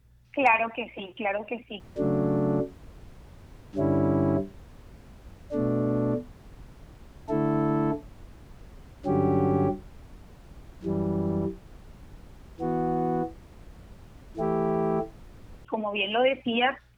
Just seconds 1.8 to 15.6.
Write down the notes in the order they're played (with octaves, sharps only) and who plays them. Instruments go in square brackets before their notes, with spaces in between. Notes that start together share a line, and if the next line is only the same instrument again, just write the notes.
[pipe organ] C#3 F#3 A3 D4
G2 D3 G3 C#4 E4
B2 A3 D4
D3 A3 E4 A4
G2 D3 F#3 C#4 G4
F#2 E3 G3
E3 B3 F#4
E3 A3 E4 G4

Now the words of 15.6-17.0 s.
Como bien lo decías,